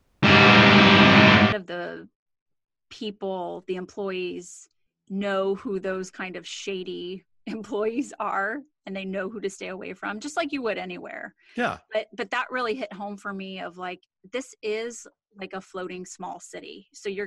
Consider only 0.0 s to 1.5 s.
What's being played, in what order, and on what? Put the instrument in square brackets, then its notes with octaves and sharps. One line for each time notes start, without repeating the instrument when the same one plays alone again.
[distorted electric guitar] G#2 G3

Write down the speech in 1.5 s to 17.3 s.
of the people the employees know who those kind of shady employees are and they know who to stay away from just like you would anywhere. Yeah. But but that really hit home for me of like this is like a floating small city. So you're